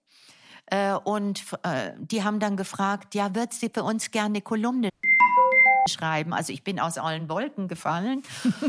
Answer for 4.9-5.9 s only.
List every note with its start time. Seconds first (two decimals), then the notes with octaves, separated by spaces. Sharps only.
5.03 C7
5.20 B5
5.37 C5
5.52 C7
5.66 G5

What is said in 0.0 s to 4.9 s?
Äh, und äh, die haben dann gefragt, ja, wird sie für uns gerne eine Kolumne